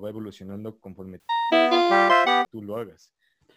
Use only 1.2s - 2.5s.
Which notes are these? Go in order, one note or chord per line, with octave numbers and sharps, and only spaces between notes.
A#5
B3 E4
F4
G3 G4
F4 C5 E5 C6
B3 G4 F#5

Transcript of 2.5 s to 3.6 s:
tú lo hagas.